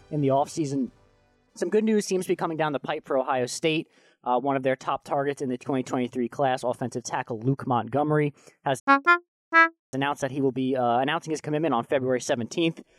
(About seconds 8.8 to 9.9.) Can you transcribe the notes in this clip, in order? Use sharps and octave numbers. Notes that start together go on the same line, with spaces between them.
C#4
F4
E4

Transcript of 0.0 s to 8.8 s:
in the off season, some good news seems to be coming down the pipe for Ohio State. Uh, one of their top targets in the 2023 class, offensive tackle Luke Montgomery, has